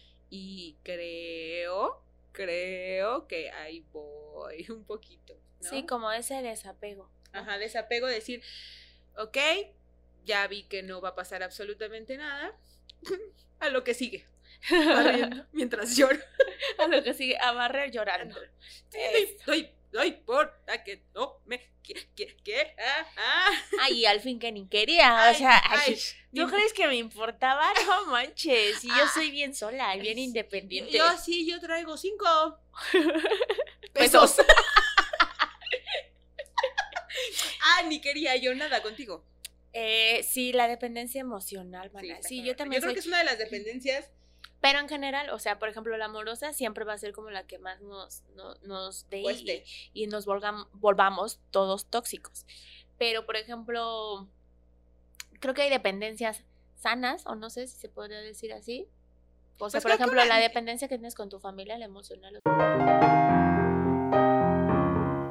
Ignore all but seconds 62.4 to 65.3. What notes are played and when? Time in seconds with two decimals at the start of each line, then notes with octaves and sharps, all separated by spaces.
62.46 D#3 A#4 C#5
62.59 C5 D#5
62.74 C3
62.80 F5
62.87 D#5 G5
63.01 D#3 F5 G#5
63.29 F2
63.56 C3
63.85 C3
64.12 C3 D#5 G5
64.41 F2
64.69 C#2
64.96 C#2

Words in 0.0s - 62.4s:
Y creo, creo que ahí voy un poquito. ¿no? Sí, como ese desapego. ¿no? Ajá, desapego, decir, ok, ya vi que no va a pasar absolutamente nada. a lo que sigue. Barriendo mientras lloro. A lo que sigue, a barrer llorando. Sí, no- no importa que no me que, que, que, ah, ah. Ay, al fin que ni quería, o sea, ay, ay, ¿tú ni- crees que me importaba? No manches, y yo Ah. soy bien sola, y bien independiente. Yo sí, yo traigo cinco Pesos. ah, ni quería yo nada contigo. Eh, sí, la dependencia emocional, mana. Sí, cabrón. yo también Yo creo soy- que es una de las dependencias. Pero en general, o sea, por ejemplo, la amorosa siempre va a ser como la que más nos, no- nos dé y, nos volvamos todos tóxicos. Pero, por ejemplo, creo que hay dependencias sanas, o no sé si se podría decir así. O sea, Pues por ejemplo, la dependencia que tienes con tu familia, la emocional, o